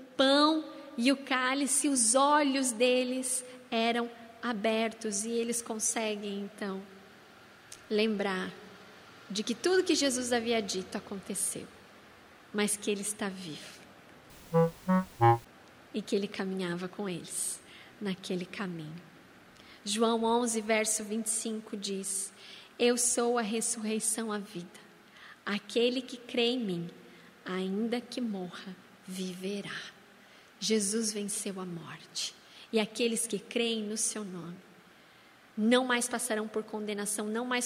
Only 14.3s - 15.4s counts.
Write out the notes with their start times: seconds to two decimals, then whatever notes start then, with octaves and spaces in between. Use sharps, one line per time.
14.54 E3
14.88 F#3
15.21 A#2